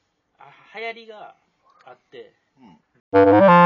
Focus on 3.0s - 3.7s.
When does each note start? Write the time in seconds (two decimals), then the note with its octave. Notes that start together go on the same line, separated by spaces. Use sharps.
3.14 G2
3.25 G2
3.32 G#2
3.40 G3
3.48 F3